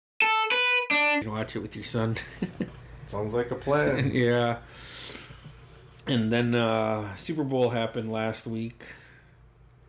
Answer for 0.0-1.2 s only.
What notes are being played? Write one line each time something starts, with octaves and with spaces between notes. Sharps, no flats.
A4
B4
D4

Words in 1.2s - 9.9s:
and watch it with your son. Sounds like a plan. yeah. And then uh, Super Bowl happened last week.